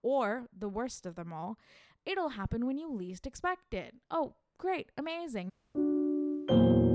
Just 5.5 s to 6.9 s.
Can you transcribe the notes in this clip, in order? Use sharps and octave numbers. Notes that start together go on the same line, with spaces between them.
D4 F#4
E2 A#2 E3 F#3 C5 G7